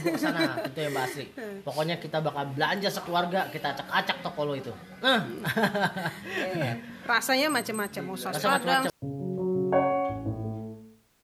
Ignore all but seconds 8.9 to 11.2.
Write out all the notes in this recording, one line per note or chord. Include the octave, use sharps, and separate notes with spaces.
C#3
F#3
F#3
C#3
C#4 C#5 F#5
C#4
A1
A2
A3